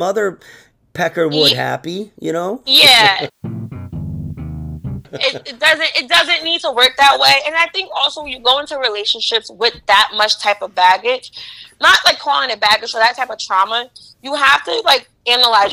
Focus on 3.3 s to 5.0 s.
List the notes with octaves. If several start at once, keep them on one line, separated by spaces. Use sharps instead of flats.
A2 C3 E3 F3
F#2 B2
G1 E2
D#2 C3
B1 F#2 C#3 G3